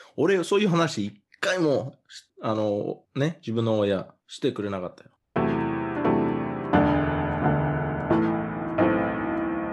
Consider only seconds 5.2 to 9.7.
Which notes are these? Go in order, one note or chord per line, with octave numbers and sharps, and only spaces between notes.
E2 C3 F#3 A3 E4
D4
E2 C3 F#3 A3 E4
E1 D2 D3 D4
E1 D2 D3
B1 A2 E3 A3
B1 A2 E3 A3 C4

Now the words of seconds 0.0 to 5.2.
俺、そういう話一回も、あの、ね、自分の親してくれなかったよ。